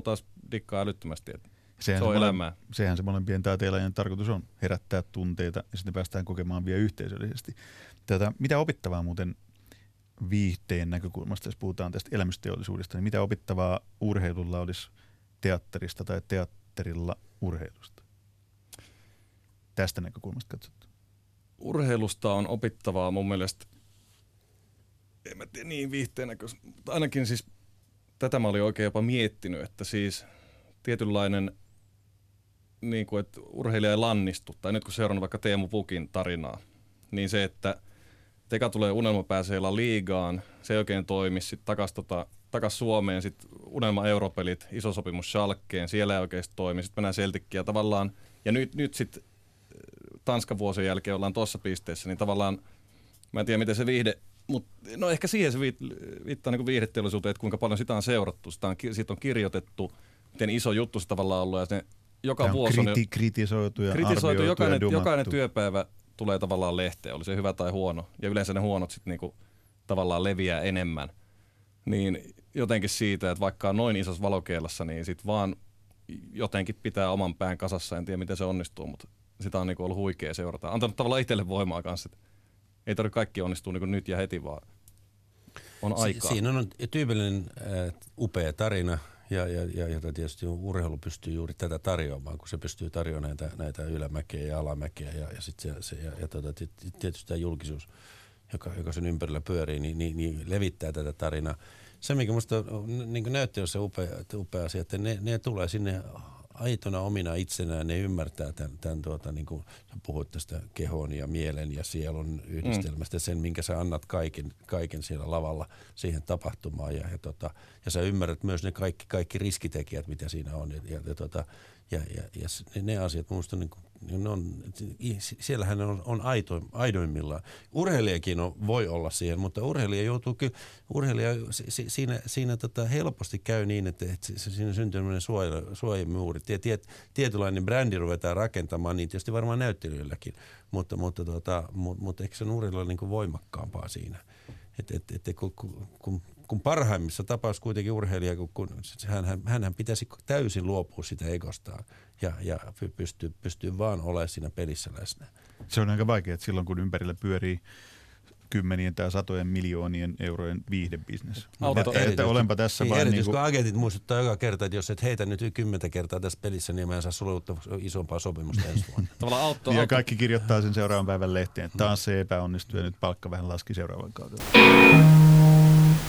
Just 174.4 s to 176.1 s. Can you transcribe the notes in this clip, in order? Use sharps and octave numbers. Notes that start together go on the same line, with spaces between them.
A3 C#4 F#4 A#4 B4
D#3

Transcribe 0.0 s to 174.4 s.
taas dikkaa älyttömästi. Et sehän se on elämää. Sehän se molempien taiteilijan tarkoitus on, herättää tunteita ja sitten päästään kokemaan vielä yhteisöllisesti. Tätä, mitä opittavaa muuten viihteen näkökulmasta, jos puhutaan tästä elämysteollisuudesta, niin mitä opittavaa urheilulla olisi teatterista tai teatterilla urheilusta? Tästä näkökulmasta katsottu. Urheilusta on opittavaa mun mielestä, en mä tiedä niin viihteen näkökulmasta, mutta ainakin siis tätä mä olin oikein jopa miettinyt, että siis tietynlainen niin kuin, että urheilija ei lannistu, tai nyt kun seurannut vaikka Teemu Pukin tarinaa, niin se, että Teka tulee unelma pääsee liigaan, se ei oikein toimi, sitten takas, tota, takas Suomeen, sitten unelma europelit, iso sopimus Schalkeen, siellä ei oikeasti toimi, sitten mennään Celtickiin ja tavallaan, ja nyt, nyt sitten äh, Tanskan vuosien jälkeen ollaan tuossa pisteessä, niin tavallaan, mä en tiedä miten se viihde, mutta no ehkä siihen se viittaa niin viihdeteollisuuteen, että kuinka paljon sitä on seurattu, sitä on, siitä on kirjoitettu, miten iso juttu se tavallaan on ollut, ja se joka Tämä vuosi on on kriti- kritisoitu ja kritisoitu, jokainen, ja jokainen työpäivä tulee tavallaan lehteen, oli se hyvä tai huono. Ja yleensä ne huonot sitten niinku tavallaan leviää enemmän. Niin jotenkin siitä, että vaikka on noin isossa valokeilassa, niin sitten vaan jotenkin pitää oman pään kasassa. En tiedä, miten se onnistuu, mutta sitä on niinku ollut huikea seurata. Antanut tavallaan itselle voimaa kanssa, ei tarvitse kaikki onnistua niinku nyt ja heti, vaan on aikaa. Si- siinä on tyypillinen äh, upea tarina ja, ja, ja, ja tietysti urheilu pystyy juuri tätä tarjoamaan, kun se pystyy tarjoamaan näitä, näitä ylämäkeä ja alamäkeä ja, ja, sit se, se, ja, ja tota, tietysti tämä julkisuus, joka, joka sen ympärillä pyörii, niin, niin, niin levittää tätä tarinaa. Se, mikä minusta niin näytti on se upea, upea asia, että ne, ne tulee sinne aitona omina itsenään, ne ymmärtää tämän, tämän tuota, niin kuin sä puhuit tästä kehon ja mielen ja sielun yhdistelmästä, mm. sen minkä sä annat kaiken, kaiken siellä lavalla siihen tapahtumaan ja, ja, tota, ja sä ymmärrät myös ne kaikki, kaikki riskitekijät, mitä siinä on ja, ja, ja, tota, ja, ja, ja ne, ne asiat minusta niin kuin, ne on, siellähän on, on aito, aidoimmillaan. Urheilijakin on, voi olla siihen, mutta urheilija joutuu kyllä, urheilija si, siinä, siinä tota helposti käy niin, että, että siinä syntyy tämmöinen suoja, suojamuuri. Tiet, tiet, tietynlainen brändi ruvetaan rakentamaan, niin tietysti varmaan näyttelyilläkin, mutta, mutta, tota, mutta, mutta eikö se on urheilijalla niin voimakkaampaa siinä? Että et, et, kun, kun, kun parhaimmissa tapauksissa kuitenkin urheilija, kun, kun hän, hän pitäisi täysin luopua sitä egostaan ja, ja pystyy, pystyy vaan olemaan siinä pelissä läsnä. Se on aika vaikea, että silloin kun ympärillä pyörii kymmenien tai satojen miljoonien eurojen viihdebisnes. Auto, että, että olenpa tässä niin, vain erityisesti niin kuin... kun agentit muistuttaa joka kerta, että jos et heitä nyt kymmentä kertaa tässä pelissä, niin mä en saa sulle uutta isompaa sopimusta ensi vuonna. Tavallaan auto, ja auto, kaikki kirjoittaa sen seuraavan päivän lehteen, että taas se epäonnistui ja nyt palkka vähän laski seuraavan kauden.